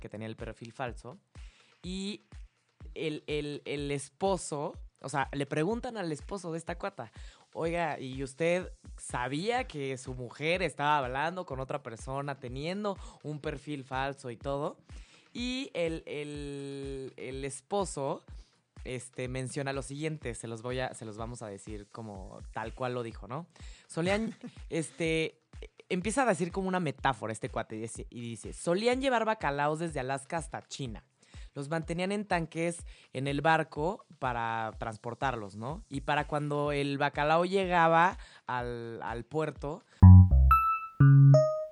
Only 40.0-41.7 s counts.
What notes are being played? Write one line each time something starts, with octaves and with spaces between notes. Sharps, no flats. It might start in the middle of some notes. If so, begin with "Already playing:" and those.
F#2
C2
E6
C#3
D#5